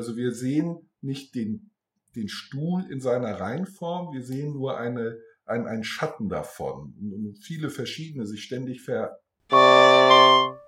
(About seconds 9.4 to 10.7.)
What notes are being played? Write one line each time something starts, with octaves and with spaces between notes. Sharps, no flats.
C3 D5 C#6
C6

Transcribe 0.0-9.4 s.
Also wir sehen nicht den, den Stuhl in seiner Reihenform, wir sehen nur eine, ein, ein Schatten davon. Und, viele verschiedene, sich ständig ver,